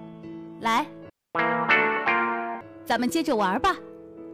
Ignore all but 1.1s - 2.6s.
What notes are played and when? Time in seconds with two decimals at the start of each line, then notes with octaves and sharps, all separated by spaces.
1.35 E3 A#3
1.69 A3 D4 F#4 A4
2.06 A#3 F4 G5